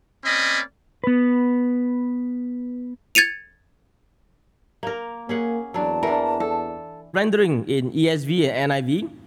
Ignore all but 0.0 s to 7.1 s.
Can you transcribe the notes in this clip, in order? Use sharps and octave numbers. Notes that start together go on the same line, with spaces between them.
A#3 C4 C#4 D5 D#5 B5
B3 B4
G#6 A6 C#7 D#7 F7
A#3 A#4
A#3 C#4 G#4 F#5
E2 F#3 D4 A5
E3 D4 A#4
A4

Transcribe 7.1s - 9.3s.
rendering in ESV and NIV,